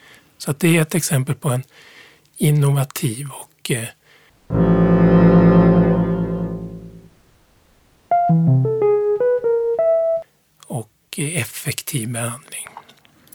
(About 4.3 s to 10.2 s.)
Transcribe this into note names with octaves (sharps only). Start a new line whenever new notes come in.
A1 F3
F5
E3
C3
A4
G#4
B4
A#4
E5